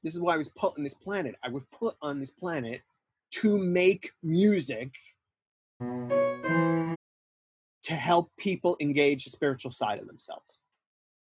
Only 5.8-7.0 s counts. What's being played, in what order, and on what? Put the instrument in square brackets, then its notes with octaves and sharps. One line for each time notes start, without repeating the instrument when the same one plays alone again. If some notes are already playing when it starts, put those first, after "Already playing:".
Already playing: [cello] B2
[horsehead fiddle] C#5
[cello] E3 [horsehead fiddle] C5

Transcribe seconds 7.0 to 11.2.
to help people engage the spiritual side of themselves.